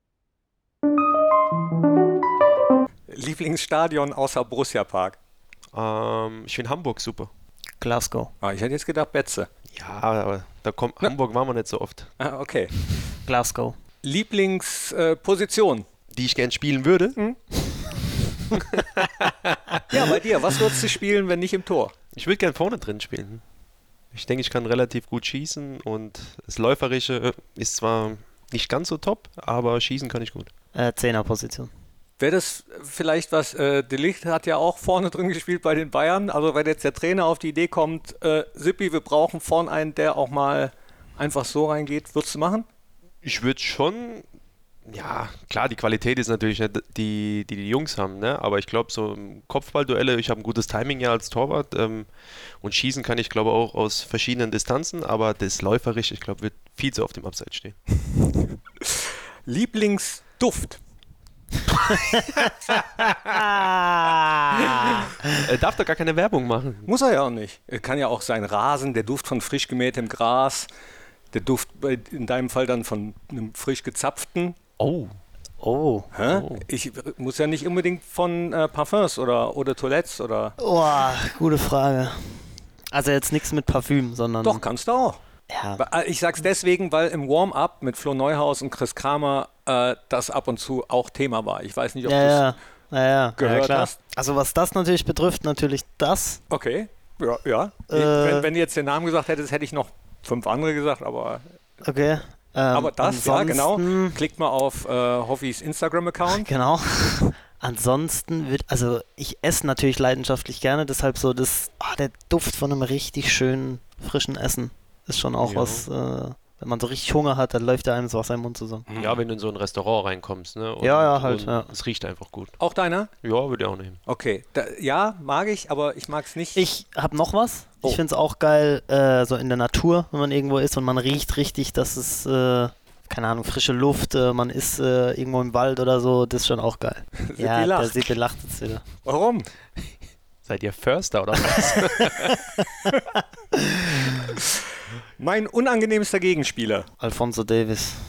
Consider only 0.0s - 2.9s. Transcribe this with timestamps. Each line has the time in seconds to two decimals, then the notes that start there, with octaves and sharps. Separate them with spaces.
0.83 D4
0.98 D#6
1.14 D#5
1.31 C6
1.52 E3
1.72 E3
1.84 D4
1.97 F#4
2.23 B5
2.41 D5
2.57 C5
2.70 C4